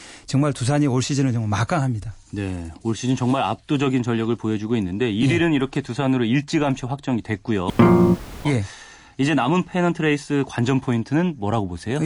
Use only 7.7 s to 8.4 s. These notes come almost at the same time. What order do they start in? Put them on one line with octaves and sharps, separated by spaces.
A#2 F3 F#2